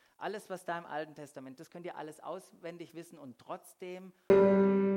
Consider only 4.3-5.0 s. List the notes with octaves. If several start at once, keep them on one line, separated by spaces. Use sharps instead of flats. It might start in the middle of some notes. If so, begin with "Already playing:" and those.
Already playing: G3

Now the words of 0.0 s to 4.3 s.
Alles, was da im Alten Testament, das könnt ihr alles auswendig wissen und trotzdem